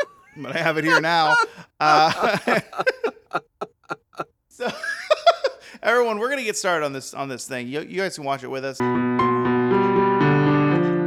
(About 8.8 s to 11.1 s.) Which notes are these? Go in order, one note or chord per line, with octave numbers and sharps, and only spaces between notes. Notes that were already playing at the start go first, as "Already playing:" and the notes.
Already playing: B2 B5
B2
B2 C6
B2
G3
G3
D3
D4
F3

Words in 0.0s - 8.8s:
but I have it here now. Uh, so, everyone, we're gonna get started on this on this thing. You, you guys can watch it with us.